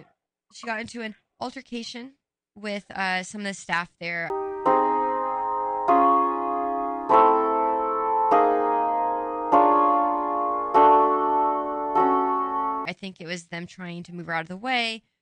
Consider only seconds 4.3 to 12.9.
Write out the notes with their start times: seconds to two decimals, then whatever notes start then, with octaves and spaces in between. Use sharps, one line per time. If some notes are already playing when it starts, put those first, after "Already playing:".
Already playing: D#4 G4
4.65 C4 D#4 G#4
5.88 C#4 F4 G#4
7.09 A3 C4 E4 A4
8.31 A#3 D#4 G#4
9.52 D4 F4 G#4 C#5
10.74 A3 D4 F#4 A4
11.95 C#4 F#4 A4